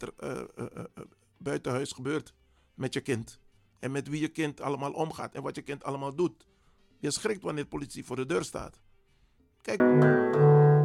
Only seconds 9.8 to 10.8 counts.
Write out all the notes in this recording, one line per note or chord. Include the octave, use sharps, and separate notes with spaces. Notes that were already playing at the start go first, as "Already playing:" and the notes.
Already playing: G#2 B2
D3
A2
A2 D3